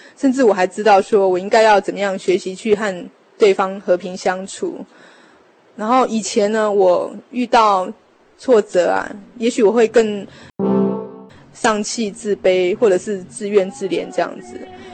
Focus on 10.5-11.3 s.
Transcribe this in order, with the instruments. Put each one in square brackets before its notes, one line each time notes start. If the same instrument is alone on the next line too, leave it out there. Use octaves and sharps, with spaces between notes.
[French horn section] C3 E3 A3 [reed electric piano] G3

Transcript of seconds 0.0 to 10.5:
甚至我还知道说我应该要怎么样学习去和。对方和平相处，然后以前呢，我遇到挫折啊，也许我会更